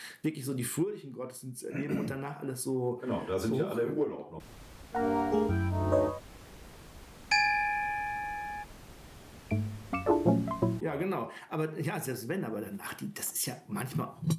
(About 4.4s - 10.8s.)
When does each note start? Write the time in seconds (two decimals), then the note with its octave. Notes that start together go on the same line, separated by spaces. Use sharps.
4.95 G2 A#3 A#4 F#5 A#5
5.32 A3 G#4
5.49 F#2 E4 G5
5.69 D2 A3 D#4
5.92 B4 C#5 D#5
7.31 G#5 G#6 A6 D7 D#7
9.51 G#2 A3 D7
9.93 F#2 F5 D6 C#7 E7
10.06 D4 E4 F4 G#4 A4 D5
10.25 A#2 F3 F#3 A3 C#4
10.48 E5 C6
10.62 A#2 F#3 E4